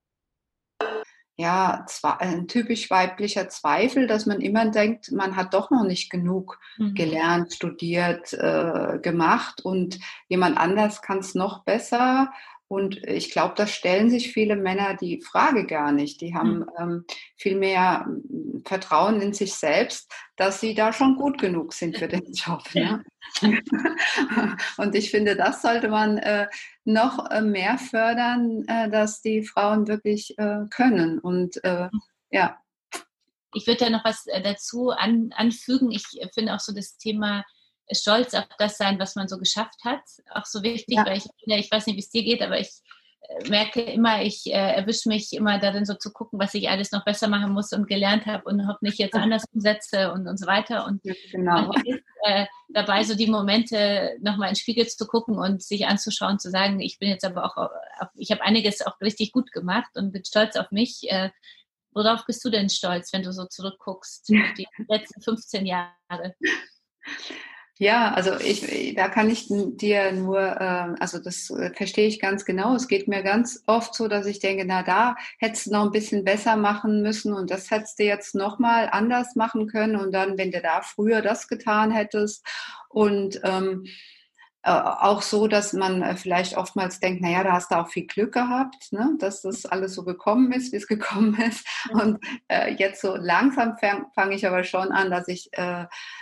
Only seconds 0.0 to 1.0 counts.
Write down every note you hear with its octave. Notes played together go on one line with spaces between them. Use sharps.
A3